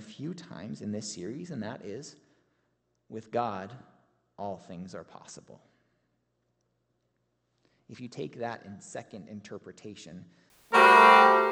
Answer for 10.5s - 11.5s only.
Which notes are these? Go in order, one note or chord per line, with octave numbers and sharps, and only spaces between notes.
G3 A3 F#4 G4 A#4 C5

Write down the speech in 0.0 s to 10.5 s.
few times in this series, and that is with God, all things are possible. If you take that in second interpretation